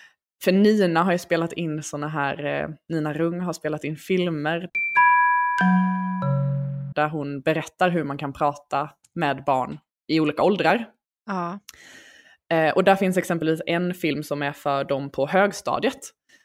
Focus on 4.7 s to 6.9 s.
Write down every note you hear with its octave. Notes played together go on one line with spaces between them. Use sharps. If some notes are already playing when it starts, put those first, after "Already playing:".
D7
B5 G#6 D7
F#3 G6
C#3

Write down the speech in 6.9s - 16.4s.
där hon berättar hur man kan prata med barn i olika åldrar. Ja. Eh, och där finns exempelvis en film som är för dem på högstadiet.